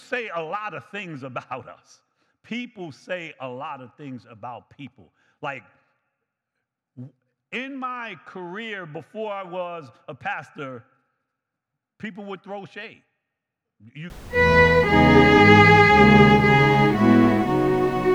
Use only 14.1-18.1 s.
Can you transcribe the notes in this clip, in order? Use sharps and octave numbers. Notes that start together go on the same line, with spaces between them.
E2 B2 A3 B4
E2 C#3 G#3 B3 D#4 G#4
G#2 E3 G#3
D#2 C#3 G#3
C#3 G#3 D#4 G#4
A2 G#3 B3 E4 F#4
C#3 F#3 B3 D#4 F#4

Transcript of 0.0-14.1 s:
say a lot of things about us. People say a lot of things about people. Like in my career before I was a pastor, people would throw shade. You